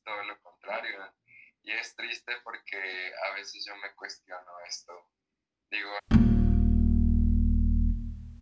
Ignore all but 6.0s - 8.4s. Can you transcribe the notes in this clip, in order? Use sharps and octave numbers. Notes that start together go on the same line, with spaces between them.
D#1 A#3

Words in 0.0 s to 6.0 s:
todo lo contrario. Y es triste porque a veces yo me cuestiono esto. Digo,